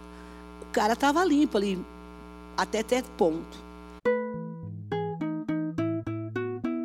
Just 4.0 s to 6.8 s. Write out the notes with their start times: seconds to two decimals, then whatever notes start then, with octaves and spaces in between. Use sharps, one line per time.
4.05 A3 B4
4.34 E3
4.63 G#2
4.91 E3 G#4
5.20 A3 D#4
5.48 E3 D#4
5.78 A2 E4
6.06 A2 E4
6.36 B3 F#4
6.64 B3 E4